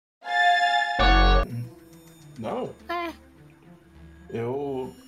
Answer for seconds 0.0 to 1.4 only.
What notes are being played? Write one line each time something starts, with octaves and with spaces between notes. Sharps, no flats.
F5 G#5 A6
F#1 C#5 F#5 D6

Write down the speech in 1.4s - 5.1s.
Uhum. Não, É, eu.